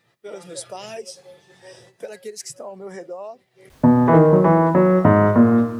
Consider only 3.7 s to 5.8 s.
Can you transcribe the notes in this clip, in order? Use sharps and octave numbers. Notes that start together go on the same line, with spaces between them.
B2
E3
D#3
F#3
E3
F#3
G#2
A#2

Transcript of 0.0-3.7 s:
pelos meus pais, pelos aqueles que estão ao meu redor.